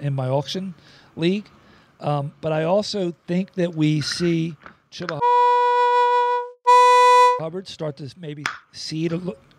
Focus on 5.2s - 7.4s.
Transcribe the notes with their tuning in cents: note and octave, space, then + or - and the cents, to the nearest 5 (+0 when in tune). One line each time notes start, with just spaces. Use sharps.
B4 -20
B4 +5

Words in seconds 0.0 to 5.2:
in my auction league. Um, but I also think that we see Chuba